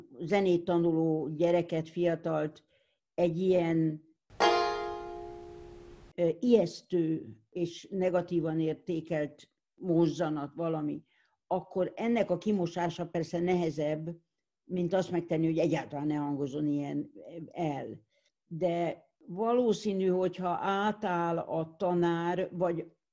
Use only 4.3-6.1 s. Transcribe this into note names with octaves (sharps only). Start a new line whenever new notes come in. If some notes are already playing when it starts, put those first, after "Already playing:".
F4 G#4 A#4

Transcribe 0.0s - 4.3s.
zenét tanuló gyereket, fiatalt egy ilyen